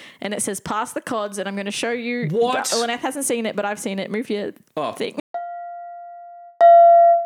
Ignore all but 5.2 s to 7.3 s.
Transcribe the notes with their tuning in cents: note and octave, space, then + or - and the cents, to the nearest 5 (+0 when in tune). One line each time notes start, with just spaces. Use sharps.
F5 -5
F5 -35